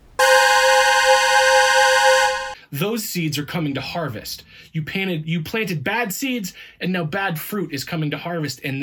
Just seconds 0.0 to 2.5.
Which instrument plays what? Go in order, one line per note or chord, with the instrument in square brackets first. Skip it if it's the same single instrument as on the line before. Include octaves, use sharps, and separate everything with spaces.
[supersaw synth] C5 G#5 A#5 F#6 G6